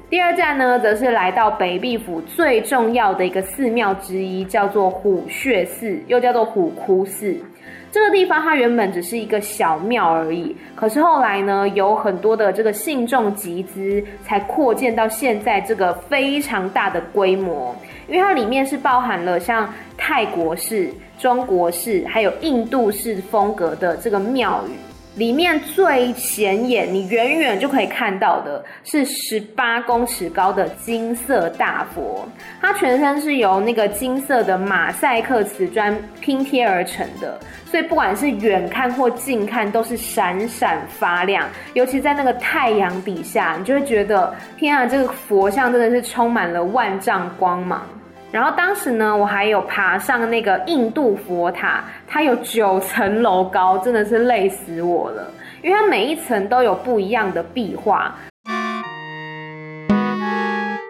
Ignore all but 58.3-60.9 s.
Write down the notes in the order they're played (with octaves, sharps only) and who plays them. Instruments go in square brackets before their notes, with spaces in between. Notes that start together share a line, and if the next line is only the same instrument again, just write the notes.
[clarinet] A3 [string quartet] F4 F#4 D6
[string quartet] D#3 [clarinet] A#5
[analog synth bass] G#3 [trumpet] B3 [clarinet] F#4
[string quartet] G4 A4 A#4 [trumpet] G#5